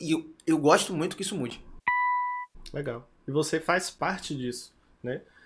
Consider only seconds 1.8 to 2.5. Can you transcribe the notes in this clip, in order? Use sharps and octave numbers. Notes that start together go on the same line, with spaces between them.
B5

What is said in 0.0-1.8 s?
E eu, eu gosto muito que isso mude.